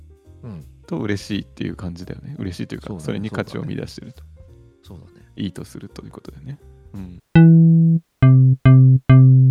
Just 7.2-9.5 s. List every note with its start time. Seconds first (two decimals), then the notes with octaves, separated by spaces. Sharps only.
7.35 E3
8.22 C3
8.66 C3
9.10 C3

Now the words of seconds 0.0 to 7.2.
うん。と嬉しいっていう感じだよね。嬉しいというかそれに価値を見出してると、そうだね。いいとするということだよね。うん。